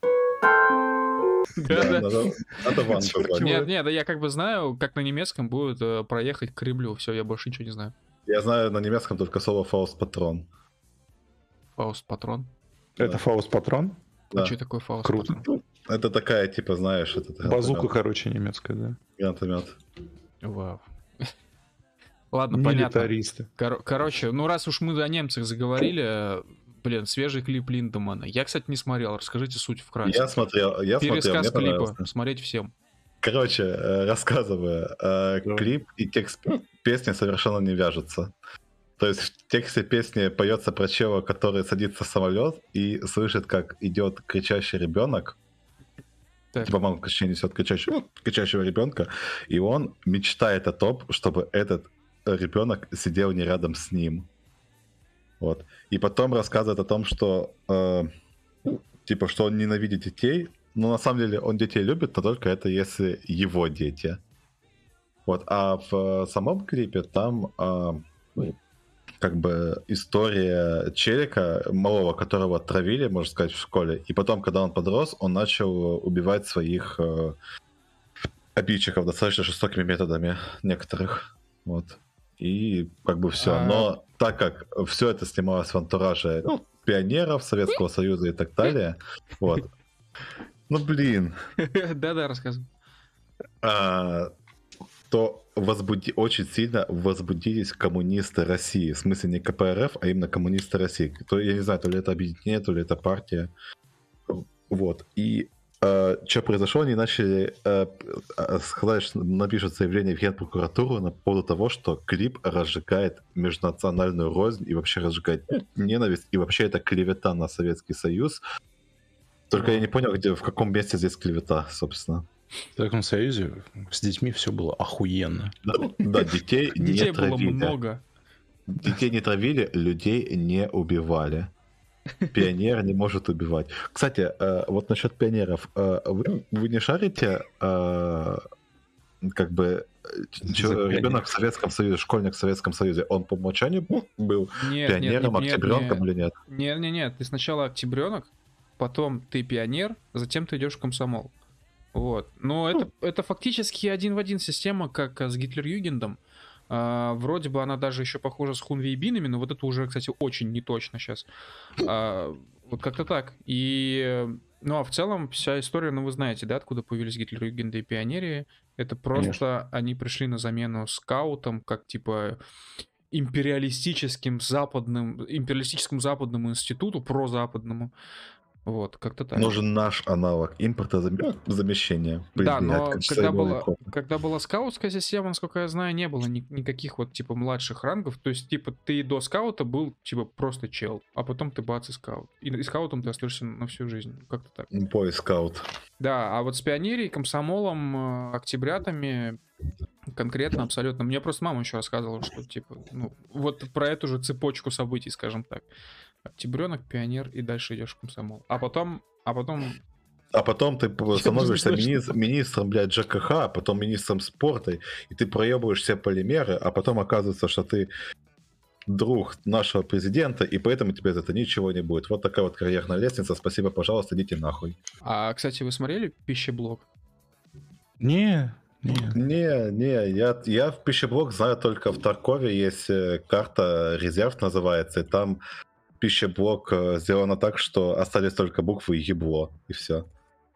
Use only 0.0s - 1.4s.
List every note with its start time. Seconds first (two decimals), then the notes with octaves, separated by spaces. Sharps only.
0.03 B4 C#5
0.42 A4 C5 G5 F6
0.70 C4
1.19 F#4 A#4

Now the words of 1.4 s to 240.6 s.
да, да. Надо ван? Нет, нет, да я как бы знаю, как на немецком будет э, проехать к Кремлю. Все, я больше ничего не знаю. Я знаю на немецком только слово «фауст-патрон». Фауст-патрон? Это фауст-патрон? Да. А что такое фауст Круто. Это такая, типа, знаешь, это... Базука, короче, немецкая, да. Гранатомет. Вау. Ладно, понятно. Кор- короче, ну раз уж мы о немцах заговорили, э, блин, свежий клип Линдемана. Я, кстати, не смотрел. Расскажите суть вкратце. Я смотрел, я смотрел, Пересказ клипа. Смотреть всем. Короче, э, рассказываю. э, Да. Клип и текст песни совершенно не вяжутся. То есть в тексте песни поется про чела, который садится в самолет и слышит, как идет кричащий ребенок. Так. Типа мама точнее несет кричащего, кричащего ребенка, и он мечтает о том, чтобы этот ребенок сидел не рядом с ним. Вот. И потом рассказывает о том, что э, типа, что он ненавидит детей, но на самом деле он детей любит, но только это если его дети. Вот. А в э, самом клипе там э, как бы история челика малого, которого отравили, можно сказать, в школе. И потом, когда он подрос, он начал убивать своих э, обидчиков достаточно жестокими методами некоторых. Вот. И как бы все. А- Но так как все это снималось в антураже ну, пионеров Советского Союза и так далее, вот. Ну блин, Да-да, рассказывай. а, то возбуди... очень сильно возбудились коммунисты России. В смысле не КПРФ, а именно коммунисты России. То, я не знаю, то ли это объединение, то ли это партия. Вот. И что произошло, они начали э, э, сказать, что напишут заявление в Генпрокуратуру на поводу того, что клип разжигает межнациональную рознь и вообще разжигает ненависть, и вообще это клевета на Советский Союз. Только я не понял, где, в каком месте здесь клевета, собственно. В Советском Союзе с детьми все было охуенно. Да, да, детей не Детей было много. Детей не травили, людей не убивали. Пионер не может убивать. Кстати, э, вот насчет пионеров. э, Вы, вы не шарите, э, как бы, чё, ребенок в Советском Союзе, школьник в Советском Союзе, он по умолчанию был Нет, пионером, нет, нет, октябренком нет. или нет? Нет, нет, нет, ты сначала октябренок, потом ты пионер, затем ты идешь в комсомол. Вот. Но это, это фактически один в один система, как с Гитлер-Югендом. А, вроде бы она даже еще похожа с хунвейбинами, но вот это уже, кстати, очень не точно сейчас. вот как-то так. И, ну а в целом вся история, ну вы знаете, да, откуда появились Гитлер-Югенды и пионерии. Это просто они пришли на замену скаутам, как типа империалистическим западным, империалистическому западному институту, прозападному. Вот, как-то так. Нужен наш аналог импортозамещения. да, Блин, но как когда была, когда была скаутская система, насколько я знаю, не было ни- никаких вот типа младших рангов. То есть, типа, ты до скаута был типа просто чел, а потом ты бац и скаут. И, и скаутом ты остаешься на всю жизнь. Как-то так. Бой скаут. Да, а вот с пионерией, комсомолом, э, октябрятами конкретно абсолютно. Мне просто мама еще рассказывала, что типа, ну, вот про эту же цепочку событий, скажем так. Октябренок, пионер и дальше идешь в комсомол. А потом, а потом А потом ты становишься не знаю, мини- министром, блядь, ЖКХ, а потом министром спорта, и ты проебываешь все полимеры, а потом оказывается, что ты друг нашего президента, и поэтому тебе за это ничего не будет. Вот такая вот карьерная лестница. Спасибо, пожалуйста, идите нахуй. А, кстати, вы смотрели пищеблок? Не, не. Не, не, я, я в пищеблок знаю только в Таркове есть э, карта резерв называется, и там пищеблок э, сделано так, что остались только буквы и ебло, и все.